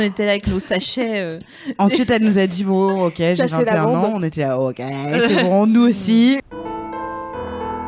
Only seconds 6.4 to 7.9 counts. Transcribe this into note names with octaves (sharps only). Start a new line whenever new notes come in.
A1 G2 E3 B4
A4
C5
E1 E2 B2 B4
B4
A4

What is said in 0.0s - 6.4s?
on était là avec nos sachets. euh, Ensuite elle nous a dit bon ok j'ai Sachez la 21 bombe. ans, on était là ok c'est bon nous aussi.